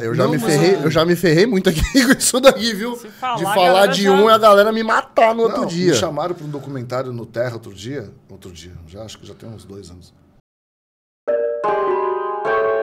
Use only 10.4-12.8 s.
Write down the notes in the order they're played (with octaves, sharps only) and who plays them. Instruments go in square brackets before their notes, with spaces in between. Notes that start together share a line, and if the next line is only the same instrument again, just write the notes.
[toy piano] A#4 D5
[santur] G#3 G4
[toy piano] F#4 B5
[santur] A3 C#5 G5